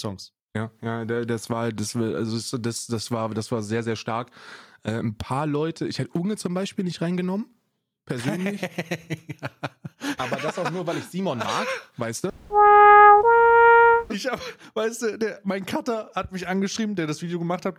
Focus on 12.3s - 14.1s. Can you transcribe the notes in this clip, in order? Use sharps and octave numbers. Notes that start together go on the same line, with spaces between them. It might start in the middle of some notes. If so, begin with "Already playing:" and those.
G#4
A#4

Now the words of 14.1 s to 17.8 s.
Ich hab, weißt du, der, mein Cutter hat mich angeschrieben, der das Video gemacht hat.